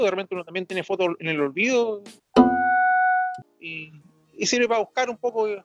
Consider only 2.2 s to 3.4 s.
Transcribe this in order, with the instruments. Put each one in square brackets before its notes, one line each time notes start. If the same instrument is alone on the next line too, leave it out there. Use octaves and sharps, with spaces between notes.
[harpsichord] F2 B3 [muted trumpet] F#5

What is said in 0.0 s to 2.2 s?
De repente uno también tiene fotos en el olvido